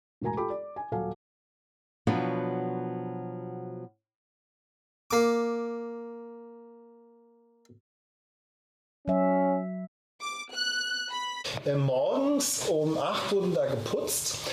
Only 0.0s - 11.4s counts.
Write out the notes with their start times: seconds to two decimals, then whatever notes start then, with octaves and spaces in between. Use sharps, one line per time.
0.21 E1 A2 F#4 A#4 G#5 A#5
0.37 F4 G4 A4 G5 B5 D6
0.50 D5
0.76 G#5
0.92 D#1 F#3 A4 F5 G#5
2.07 B2 F3 F#3 B3 D4 F#4
5.11 A#3 D6
9.08 F#3 C#4 E5
10.21 D6
10.53 F#6
11.10 B5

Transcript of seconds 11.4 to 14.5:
äh, morgens um 8 wurden da geputzt